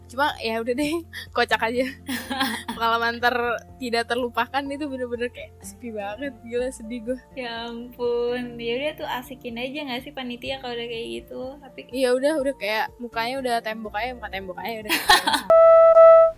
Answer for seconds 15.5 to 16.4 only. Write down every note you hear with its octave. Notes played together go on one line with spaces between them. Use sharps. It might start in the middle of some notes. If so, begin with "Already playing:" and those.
Already playing: E5
E5